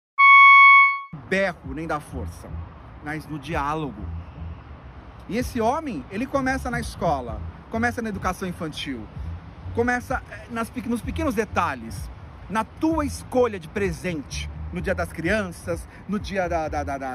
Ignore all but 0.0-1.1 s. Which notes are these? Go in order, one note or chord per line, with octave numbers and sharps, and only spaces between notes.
C#6